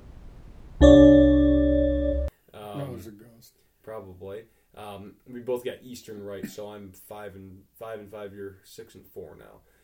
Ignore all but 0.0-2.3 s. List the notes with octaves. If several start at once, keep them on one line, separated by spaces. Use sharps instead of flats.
C2 D4 C#5 D5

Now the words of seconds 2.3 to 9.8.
Um, no, there's a ghost. probably. Um, we both got Eastern right, so I'm five and five and five. You're six and four now.